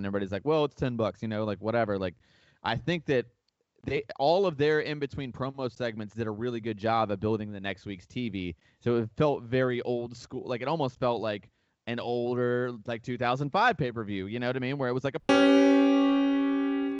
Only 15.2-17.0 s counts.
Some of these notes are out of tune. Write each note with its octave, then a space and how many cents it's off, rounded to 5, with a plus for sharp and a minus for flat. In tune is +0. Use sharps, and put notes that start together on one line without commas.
C#4 +0 G4 -5 B4 +30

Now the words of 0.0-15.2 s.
And everybody's like, well, it's ten bucks, you know, like whatever. Like I think that they all of their in between promo segments did a really good job of building the next week's TV. So it felt very old school. Like it almost felt like an older like 2005 pay-per-view, you know what I mean, where it was like a